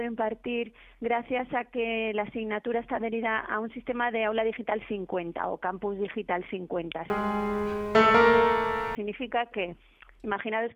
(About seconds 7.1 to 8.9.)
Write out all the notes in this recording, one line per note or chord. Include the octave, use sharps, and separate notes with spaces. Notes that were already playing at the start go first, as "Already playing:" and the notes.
Already playing: G3 G#3 G4 G#4
A3 A4
A#3 A#4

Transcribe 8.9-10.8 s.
Significa que, imaginaros